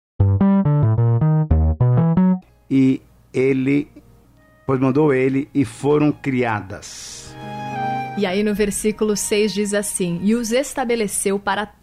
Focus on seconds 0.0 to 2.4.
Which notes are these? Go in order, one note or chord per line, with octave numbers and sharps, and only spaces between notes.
G2
G3
D3
A2
A#2
D#3
D#2
B2
E3
F#3